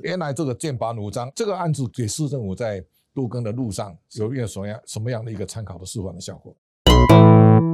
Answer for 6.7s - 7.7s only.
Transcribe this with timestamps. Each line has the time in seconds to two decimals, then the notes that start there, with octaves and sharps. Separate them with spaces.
6.87 B1 B5 C6
7.09 A2 E3